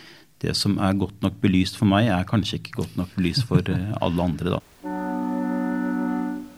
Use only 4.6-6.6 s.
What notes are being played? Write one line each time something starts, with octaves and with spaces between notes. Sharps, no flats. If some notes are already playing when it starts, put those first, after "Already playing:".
F#3 B3 D4